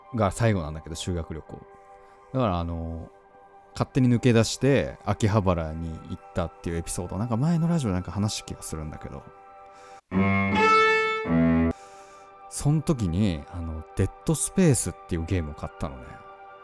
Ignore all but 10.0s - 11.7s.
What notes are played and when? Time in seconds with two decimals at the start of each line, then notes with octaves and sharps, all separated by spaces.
10.13 G2
10.54 A4
11.26 E2